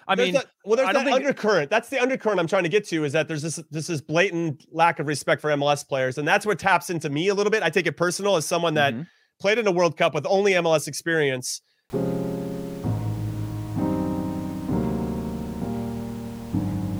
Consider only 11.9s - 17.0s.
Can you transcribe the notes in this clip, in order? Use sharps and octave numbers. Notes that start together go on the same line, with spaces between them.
C3 F3 G#3 C#4
A1 G#2 D#3
F#2 D#3 G3 C4 D#4
D2 C3 D#3 F#3 A#3
A#2 G3 A#3
G#1 F#2 D3